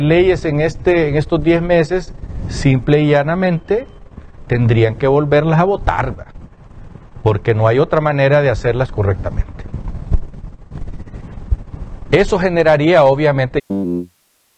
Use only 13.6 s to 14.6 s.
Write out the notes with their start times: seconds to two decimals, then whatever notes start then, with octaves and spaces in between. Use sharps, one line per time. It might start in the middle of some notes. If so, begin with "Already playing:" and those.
13.70 G2
13.84 F2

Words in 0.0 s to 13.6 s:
leyes en, este, en estos 10 meses, simple y llanamente tendrían que volverlas a votar, porque no hay otra manera de hacerlas correctamente. Eso generaría, obviamente,